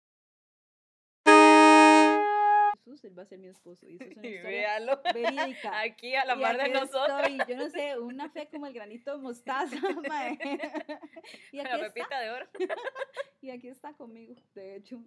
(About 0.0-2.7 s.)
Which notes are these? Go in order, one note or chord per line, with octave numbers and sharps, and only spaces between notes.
D#4 G#4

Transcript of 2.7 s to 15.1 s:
Jesús, él va a ser mi esposo. Y eso es una historia verídica. Aquí a la Y par de nosotros. estoy, yo no sé, una fe como el granito de mostaza, mae. Y aquí, La está, pepita de oro. y aquí está conmigo, de hecho.